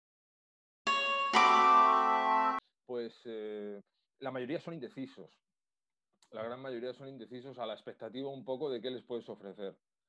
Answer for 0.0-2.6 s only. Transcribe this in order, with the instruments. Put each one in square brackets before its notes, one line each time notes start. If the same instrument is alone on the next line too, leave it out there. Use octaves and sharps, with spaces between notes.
[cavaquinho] C#5
[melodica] A3 C4 E5 [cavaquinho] F#4 B5 D6